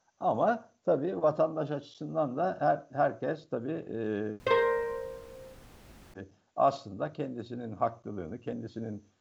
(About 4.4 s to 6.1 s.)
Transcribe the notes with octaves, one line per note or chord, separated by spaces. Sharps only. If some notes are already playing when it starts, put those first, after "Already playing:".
A#4 C5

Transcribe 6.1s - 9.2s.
aslında kendisinin haklılığını, kendisinin